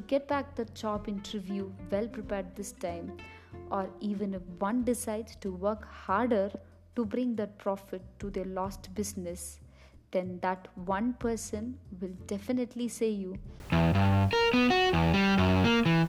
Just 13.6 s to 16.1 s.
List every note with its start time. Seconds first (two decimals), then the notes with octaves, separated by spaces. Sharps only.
13.72 E2
13.95 G2
14.33 A#4
14.53 B3
14.70 F#4
14.93 E2
15.14 G3
15.38 F#2
15.64 A#3
15.86 E3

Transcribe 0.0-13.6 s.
get back the job interview well prepared this time, or even if one decides to work harder to bring that profit to their lost business, then that one person will definitely say you